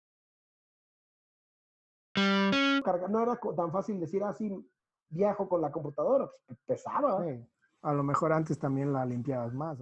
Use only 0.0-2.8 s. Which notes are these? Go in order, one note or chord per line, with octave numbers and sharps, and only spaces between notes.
G3
C#4